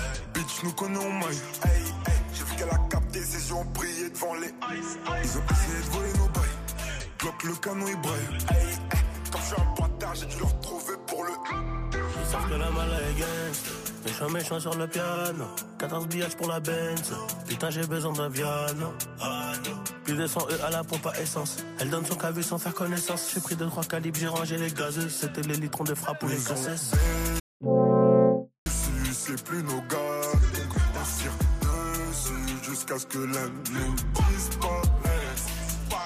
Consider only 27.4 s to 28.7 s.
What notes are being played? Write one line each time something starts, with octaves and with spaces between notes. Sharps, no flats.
C3 F#3 A3 C4